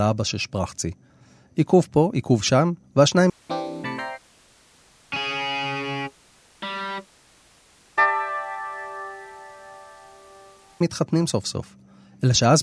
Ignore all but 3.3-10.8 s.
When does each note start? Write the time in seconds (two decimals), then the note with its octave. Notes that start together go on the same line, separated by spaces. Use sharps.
3.50 E3 C4 D4 G4
3.83 A2 C3 A5 B5 D6 C#7
3.98 C5 D5 E5 G5 A#5 C7
5.13 C#4 G#4
6.63 G3
7.97 G4 D5 E5 A5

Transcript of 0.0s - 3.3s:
האבא של שפרחצי. עיכוב פה, עיכוב שם, והשניים